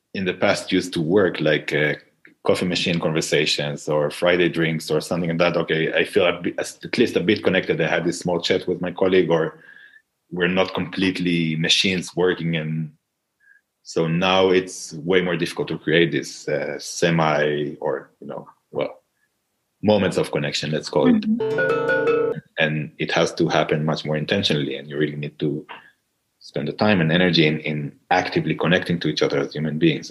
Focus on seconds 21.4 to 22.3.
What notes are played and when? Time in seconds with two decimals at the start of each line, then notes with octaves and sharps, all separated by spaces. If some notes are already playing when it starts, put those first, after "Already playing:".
Already playing: C3 A3
21.51 D#3
21.58 C5
21.69 D4 A#4
21.88 A3 C5
22.07 G2 A#4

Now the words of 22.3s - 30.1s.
it and it has to happen much more intentionally and you really need to spend the time and energy in, in actively connecting to each other as human beings